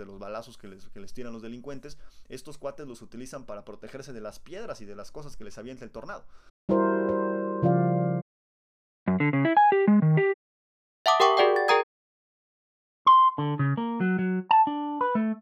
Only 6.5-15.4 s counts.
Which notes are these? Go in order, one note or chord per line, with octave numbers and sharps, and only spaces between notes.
G3 E4 F#4 A#4 C5
C5
C#3 F3 F4 D5 F5
F#2
D3
C#3
E4
G#5
G4
G#3
D#3
G4
E5 F#5 A5 D6 D#6
G4 A#4 F#5 G5 C#6 D6
F#4 G#4 D5 F#5 G5
A6
G#4 A#4 G5 A#5 D#6 G#6
C6
D3
C#3
A#3
F#3
F#3
A5
D4
B4
A3